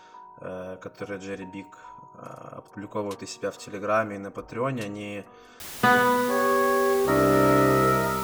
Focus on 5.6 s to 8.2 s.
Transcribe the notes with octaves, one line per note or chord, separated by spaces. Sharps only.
B3 B4
G4 C#5
C2 D4 A#4 D#5 E5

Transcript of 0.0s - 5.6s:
э, которые Джерри Бик э, опубликовывают у себя в Телеграме и на Патреоне, они,